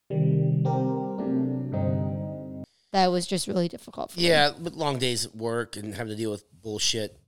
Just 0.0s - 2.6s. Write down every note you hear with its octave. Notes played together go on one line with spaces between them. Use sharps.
C3 D#3 G3
G3 C4 G4 A#4
C3 F#3 A3 D4
G2 D3 G3 C4 D#4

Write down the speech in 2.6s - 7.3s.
That was just really difficult for me. Yeah, but long days at work and having to deal with bullshit.